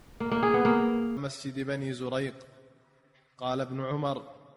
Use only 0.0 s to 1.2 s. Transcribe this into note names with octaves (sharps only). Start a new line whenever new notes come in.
A#3
A#3
G#4
B3
A#3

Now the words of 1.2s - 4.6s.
مسجد بني زريق. قال ابن عمر